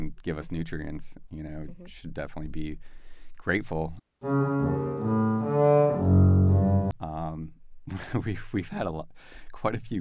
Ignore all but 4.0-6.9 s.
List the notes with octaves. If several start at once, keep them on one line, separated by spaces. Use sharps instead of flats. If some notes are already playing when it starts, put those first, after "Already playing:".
C#3
D#2
A2
D3
F#1
G2